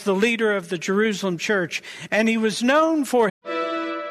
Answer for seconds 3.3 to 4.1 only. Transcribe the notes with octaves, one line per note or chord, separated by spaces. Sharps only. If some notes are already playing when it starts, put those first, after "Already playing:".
E4 B4 D5 E5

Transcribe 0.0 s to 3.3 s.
the leader of the Jerusalem church, and he was known for